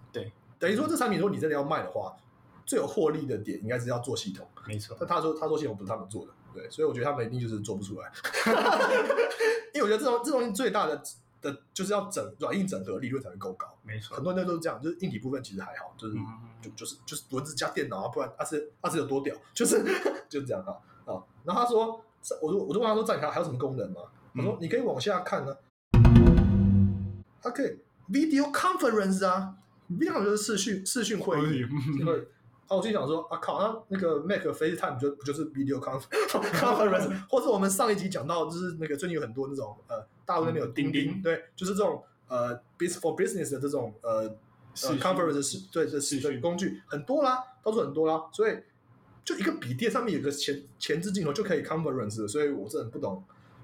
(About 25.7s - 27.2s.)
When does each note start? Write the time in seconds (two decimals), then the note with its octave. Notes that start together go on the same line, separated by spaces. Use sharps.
25.94 A#2
26.05 A#2
26.16 F2
26.26 E3
26.37 G2